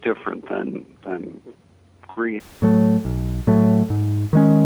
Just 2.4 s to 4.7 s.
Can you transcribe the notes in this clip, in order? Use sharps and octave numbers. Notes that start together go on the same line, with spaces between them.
A2 F#3 A3
B1
A2 F#3 A3
G#2
D#3 G#3 C#4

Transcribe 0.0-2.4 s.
different than than Green